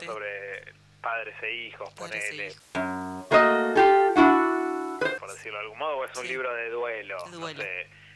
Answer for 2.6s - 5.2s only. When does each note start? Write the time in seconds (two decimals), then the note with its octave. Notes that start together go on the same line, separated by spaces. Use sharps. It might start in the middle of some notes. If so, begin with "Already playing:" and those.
2.75 F#2
3.31 A3 A#3 F#4 C#5 D#5
3.75 F4 G4 A4
4.16 D4 E4 F#4 F#5
5.01 B4 C5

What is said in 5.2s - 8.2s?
por decirlo de algún modo, o es un Sí. libro de duelo. No duelo. sé.